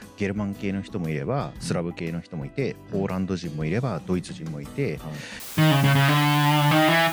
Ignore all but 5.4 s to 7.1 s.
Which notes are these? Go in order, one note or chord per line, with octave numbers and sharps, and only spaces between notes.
D#3
C#3
C#3
C#3
D3
D#3
E3